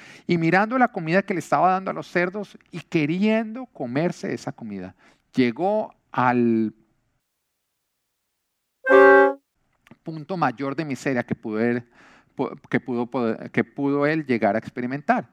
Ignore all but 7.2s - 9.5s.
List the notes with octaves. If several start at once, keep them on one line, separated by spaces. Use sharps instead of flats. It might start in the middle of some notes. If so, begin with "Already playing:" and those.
C#4 G4 C5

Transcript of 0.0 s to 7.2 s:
y mirando la comida que le estaba dando a los cerdos y queriendo comerse esa comida. Llegó al